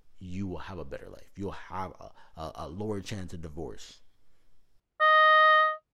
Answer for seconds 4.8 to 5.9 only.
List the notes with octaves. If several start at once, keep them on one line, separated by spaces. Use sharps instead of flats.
D#5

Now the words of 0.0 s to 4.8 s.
you will have a better life. You'll have a, a, a lower chance of divorce.